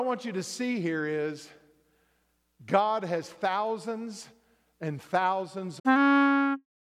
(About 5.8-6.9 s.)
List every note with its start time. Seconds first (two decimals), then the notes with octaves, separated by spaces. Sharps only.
5.85 C4
5.96 C#4